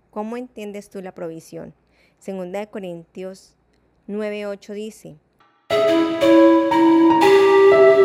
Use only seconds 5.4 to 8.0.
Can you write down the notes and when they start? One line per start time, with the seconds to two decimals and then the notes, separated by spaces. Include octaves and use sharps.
5.71 G#4 E5
5.88 E4
6.21 E4 C#5
6.71 E4 A#5
7.10 A#5
7.21 G4 G#5
7.72 E5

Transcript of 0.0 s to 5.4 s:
¿Cómo entiendes tú la provisión? Segunda de Corintios 9:8 dice,